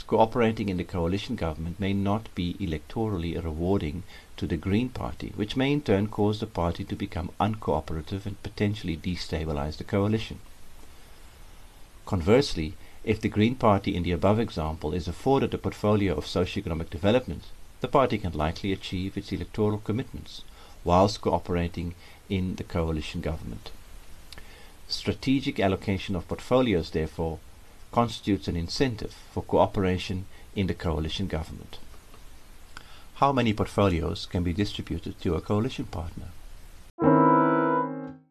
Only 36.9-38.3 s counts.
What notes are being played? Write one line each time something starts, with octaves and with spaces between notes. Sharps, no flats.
D#3 C4 C#4 E4 A#4 B4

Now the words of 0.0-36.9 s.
cooperating in the coalition government may not be electorally rewarding to the Green Party, which may in turn cause the party to become uncooperative and potentially destabilize the coalition. Conversely, If the Green Party in the above example is afforded a portfolio of socio-economic development, the party can likely achieve its electoral commitments whilst cooperating in the coalition government. Strategic allocation of portfolios, therefore, constitutes an incentive for cooperation in the coalition government. How many portfolios can be distributed to a coalition partner?